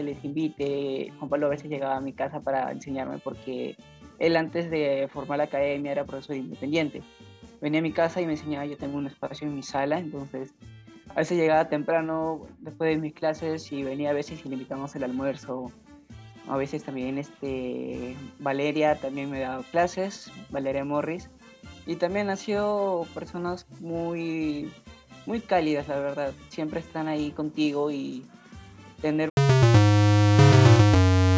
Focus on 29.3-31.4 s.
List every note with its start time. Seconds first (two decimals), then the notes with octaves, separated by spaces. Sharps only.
29.37 C#3
29.49 C3
29.62 A#2
29.74 G#2
30.39 C#3
30.52 C3
30.65 A#2
30.80 G#2
30.94 F#2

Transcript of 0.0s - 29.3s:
les invite, Juan Pablo a veces llegaba a mi casa para enseñarme porque él antes de formar la academia era profesor independiente. Venía a mi casa y me enseñaba, yo tengo un espacio en mi sala, entonces a veces llegaba temprano después de mis clases y venía a veces y le invitamos el almuerzo a veces también este, Valeria también me dado clases, Valeria Morris, y también ha sido personas muy, muy cálidas, la verdad. Siempre están ahí contigo y tener